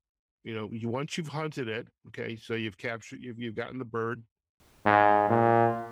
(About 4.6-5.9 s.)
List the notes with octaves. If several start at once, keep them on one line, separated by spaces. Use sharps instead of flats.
G#2
A#2